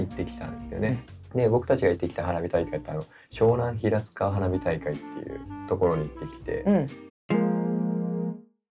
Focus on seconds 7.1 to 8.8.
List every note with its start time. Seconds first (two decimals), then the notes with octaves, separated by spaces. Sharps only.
7.30 F3 G#3 A#3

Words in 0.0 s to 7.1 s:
行ってきたんですよね。で、僕たちが行ってきた花火大会ってあの、湘南平塚花火大会っていうところに行ってきて、うん。